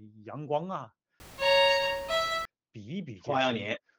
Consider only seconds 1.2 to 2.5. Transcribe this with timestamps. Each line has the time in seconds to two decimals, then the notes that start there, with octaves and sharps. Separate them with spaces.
1.39 C#5 A#5
2.09 E5